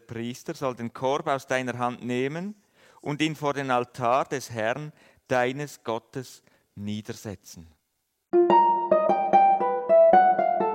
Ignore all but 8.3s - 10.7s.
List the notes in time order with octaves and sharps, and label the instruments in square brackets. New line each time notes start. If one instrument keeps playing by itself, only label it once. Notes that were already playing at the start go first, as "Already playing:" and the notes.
[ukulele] F4
A#5
D#5
G5
G5
B4
E5
F#5
F5
A4